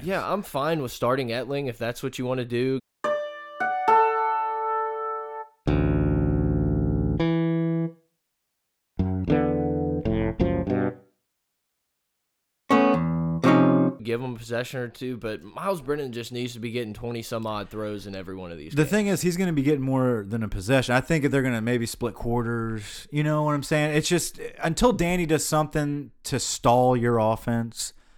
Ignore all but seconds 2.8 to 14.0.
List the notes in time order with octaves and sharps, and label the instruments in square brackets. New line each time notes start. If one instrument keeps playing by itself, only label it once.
[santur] D5
F#5
A4
[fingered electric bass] A1 D2
E3
[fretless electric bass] F#2
E2 D3 B3
F1 A2
F#1 C#2 F#2 F3
G2 B2
[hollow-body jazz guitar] A3 B3 C#4
E2
C3 F3 C#4 D#4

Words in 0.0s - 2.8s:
Yeah, I'm fine with starting Etling if that's what you want to do.